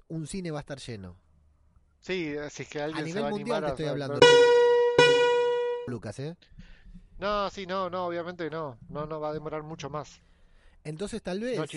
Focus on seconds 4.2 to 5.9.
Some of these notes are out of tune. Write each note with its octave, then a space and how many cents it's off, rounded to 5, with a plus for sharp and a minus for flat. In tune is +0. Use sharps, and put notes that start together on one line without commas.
B4 -45
B4 -35